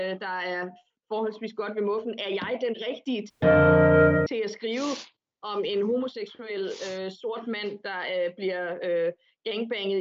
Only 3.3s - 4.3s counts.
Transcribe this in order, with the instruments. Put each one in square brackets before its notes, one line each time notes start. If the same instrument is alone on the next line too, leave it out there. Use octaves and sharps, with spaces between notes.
[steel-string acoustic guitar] F2 D3 [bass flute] A#4 [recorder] D#5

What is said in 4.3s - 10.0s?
til at skrive om en homoseksuel øh, sort mand, der øh, bliver øh, gangbanget